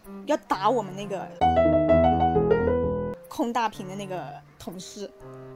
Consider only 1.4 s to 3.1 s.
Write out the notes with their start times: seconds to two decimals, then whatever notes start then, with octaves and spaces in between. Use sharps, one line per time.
1.41 E2 F#5
1.56 E5
1.65 D#3
1.73 E5
1.88 E2 E5
2.04 F#5
2.12 E2
2.20 F#5
2.35 E1 G#4
2.51 A#4
2.58 E2
2.67 B4
2.83 E1